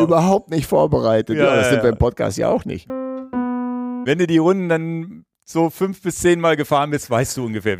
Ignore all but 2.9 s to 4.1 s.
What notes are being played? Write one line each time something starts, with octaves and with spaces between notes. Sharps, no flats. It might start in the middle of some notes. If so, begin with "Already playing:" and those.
Already playing: C4
B3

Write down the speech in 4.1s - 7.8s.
Wenn du die Runden dann so fünf bis zehn Mal gefahren bist, weißt du ungefähr,